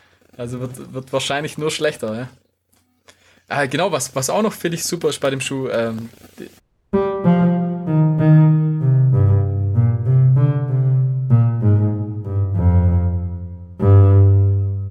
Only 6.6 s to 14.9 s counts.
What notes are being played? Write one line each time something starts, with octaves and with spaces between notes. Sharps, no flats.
G3
F3
D#3
D#3
C3
G2
A#2
C3
D3
C3
A#2
G#2
G2
F2
G2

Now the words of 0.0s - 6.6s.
Also wird, wird wahrscheinlich nur schlechter, ja. Äh, genau, was, was auch noch finde ich super ist bei dem Schuh, ähm,